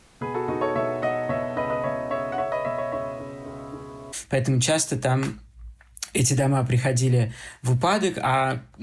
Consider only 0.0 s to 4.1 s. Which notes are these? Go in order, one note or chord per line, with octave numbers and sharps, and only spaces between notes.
B2 G#4 B4
F#4 A4
B2 D#4 F#4
A4 C#5
B2 C#5 E5
B2 D#5 F#5
B2 C#5 E5
C#2 B4 D#5
B4 D#5
B2 C#5 E5
C#2 C#5 E5
F#5
C#2 C#5 E5
B4 D#5
B2 C#5 E5
C#5 E5
C#2 C#5 E5
C#2
C#2
C#2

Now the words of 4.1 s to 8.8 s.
поэтому часто там эти дома приходили в упадок, а